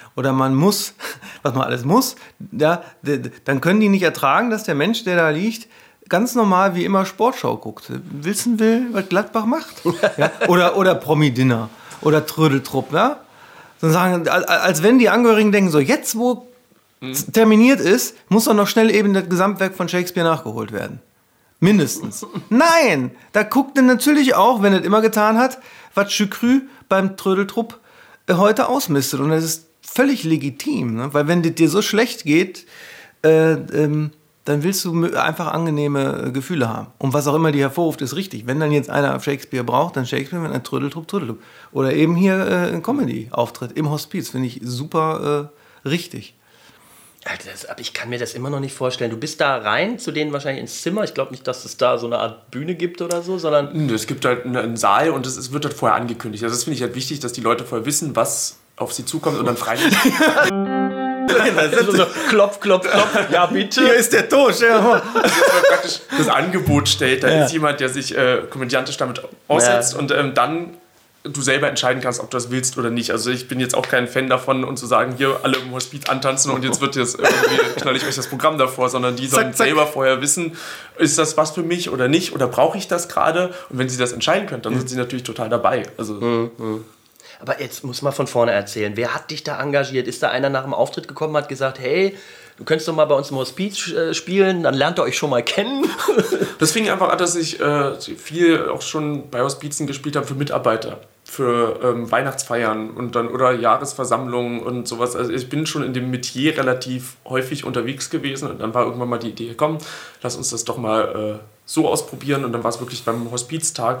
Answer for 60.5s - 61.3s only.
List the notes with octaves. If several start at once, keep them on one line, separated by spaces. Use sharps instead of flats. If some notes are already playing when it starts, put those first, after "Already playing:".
Already playing: G3
C4
C4